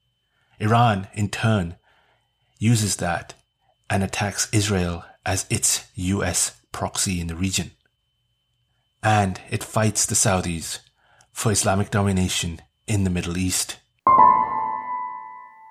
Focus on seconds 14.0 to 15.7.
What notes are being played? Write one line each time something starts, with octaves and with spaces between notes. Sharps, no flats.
C6
A5 B5